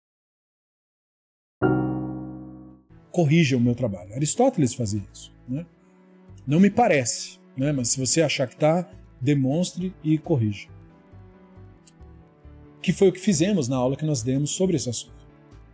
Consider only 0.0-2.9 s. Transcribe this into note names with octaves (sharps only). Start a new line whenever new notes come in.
C2 D#3 F#4 F6